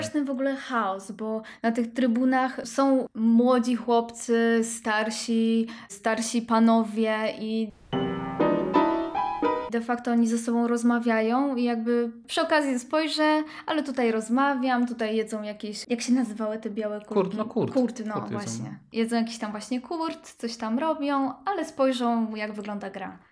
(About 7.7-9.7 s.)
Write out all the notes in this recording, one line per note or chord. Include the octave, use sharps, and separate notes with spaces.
F#1 E2 C3 F#7
E3 F3 G#3 B3 D4 D#4
F#3 C#4
D#4 E4 F#4 D5 A5 B5
G5 G#5 B5
D#4 A#4 B4